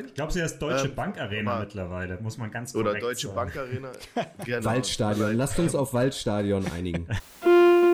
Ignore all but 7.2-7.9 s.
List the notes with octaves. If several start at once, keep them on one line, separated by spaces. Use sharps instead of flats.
F4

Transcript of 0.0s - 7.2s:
Ich glaube, sie ist Deutsche ähm, Bank Arena mittlerweile, muss man ganz Oder Deutsche sagen. Bank Arena. genau. Waldstadion, lasst uns auf Waldstadion einigen.